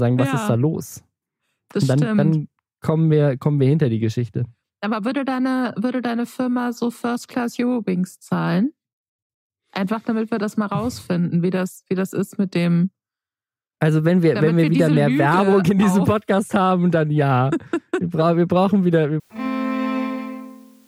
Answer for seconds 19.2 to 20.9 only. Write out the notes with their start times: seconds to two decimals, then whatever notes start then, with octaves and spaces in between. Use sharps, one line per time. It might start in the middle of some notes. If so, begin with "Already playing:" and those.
19.33 A3 C4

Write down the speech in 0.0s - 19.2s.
sagen, was ja, ist da los? Das und dann, stimmt. dann kommen wir, kommen wir hinter die Geschichte. Aber würde deine, würde deine Firma so First Class Eurowings zahlen? Einfach damit wir das mal rausfinden, wie das, wie das ist mit dem. Also wenn wir, wenn wir, wir wieder mehr Lüge Werbung in diesem Podcast haben, dann ja. wir, bra wir, brauchen wieder, wir